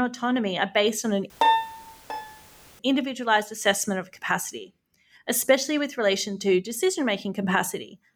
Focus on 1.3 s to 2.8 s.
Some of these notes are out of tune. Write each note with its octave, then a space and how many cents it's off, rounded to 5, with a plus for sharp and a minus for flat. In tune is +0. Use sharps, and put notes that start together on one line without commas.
A5 +30
A5 -30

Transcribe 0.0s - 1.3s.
autonomy are based on an